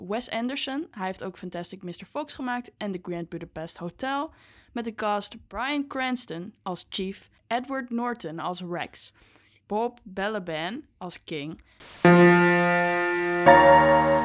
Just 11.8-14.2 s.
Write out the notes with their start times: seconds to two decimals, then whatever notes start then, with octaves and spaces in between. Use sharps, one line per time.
12.05 F3
13.46 D#2 C#5 F5 A#5 A6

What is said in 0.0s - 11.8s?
Wes Anderson. Hij heeft ook Fantastic Mr. Fox gemaakt en The Grand Budapest Hotel. Met de cast Bryan Cranston als Chief, Edward Norton als Rex, Bob Balaban als King,